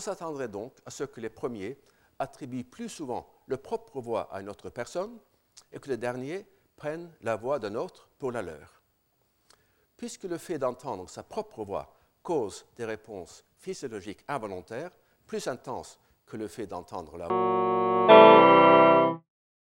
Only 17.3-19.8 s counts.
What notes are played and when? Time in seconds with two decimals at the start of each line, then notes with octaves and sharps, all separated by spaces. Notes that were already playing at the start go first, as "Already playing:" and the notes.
Already playing: A#2 F#3
18.08 C3 E3 G3 A3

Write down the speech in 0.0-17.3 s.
s'attendrait donc à ce que les premiers attribuent plus souvent leur propre voix à une autre personne et que les derniers prennent la voix d'un autre pour la leur. Puisque le fait d'entendre sa propre voix cause des réponses physiologiques involontaires plus intenses que le fait d'entendre la